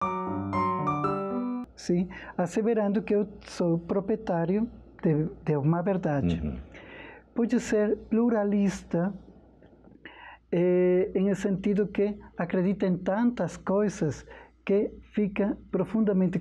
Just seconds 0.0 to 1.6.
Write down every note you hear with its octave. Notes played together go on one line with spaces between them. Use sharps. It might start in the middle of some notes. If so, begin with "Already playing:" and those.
F#3 D6
G2
F#3 C6
D3
D6
G3 E6
B3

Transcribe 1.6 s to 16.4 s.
Sim? Asseverando que eu sou proprietário de, de uma verdade. Uhum. Pode ser pluralista, eh, en el sentido que acredita em tantas coisas que fica profundamente